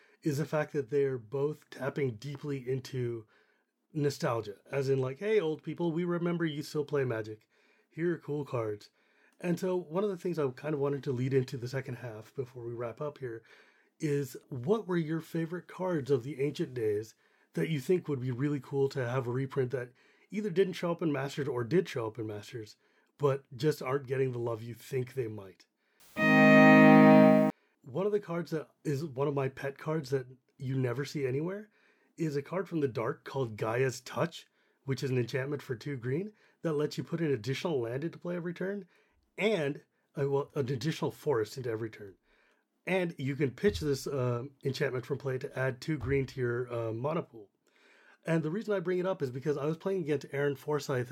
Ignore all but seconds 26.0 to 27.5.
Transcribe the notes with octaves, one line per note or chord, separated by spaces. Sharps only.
D#3 G#3 C4 D#4 D#5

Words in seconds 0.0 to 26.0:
is the fact that they're both tapping deeply into nostalgia, as in, like, hey, old people, we remember you still play Magic. Here are cool cards. And so, one of the things I kind of wanted to lead into the second half before we wrap up here is what were your favorite cards of the ancient days that you think would be really cool to have a reprint that either didn't show up in Masters or did show up in Masters, but just aren't getting the love you think they might?